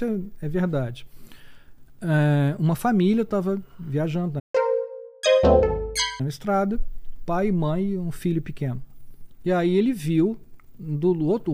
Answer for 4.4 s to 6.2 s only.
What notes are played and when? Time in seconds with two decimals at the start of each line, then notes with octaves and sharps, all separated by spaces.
4.54 A#4 C5
5.23 C5 D#5 D#6 G#6
5.43 D#2 F#3 A3 B3 C4
5.59 G#1 A4
5.96 B5 G6 G#6 C7 C#7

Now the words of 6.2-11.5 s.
na estrada, pai, mãe e um filho pequeno. E aí ele viu, do outro,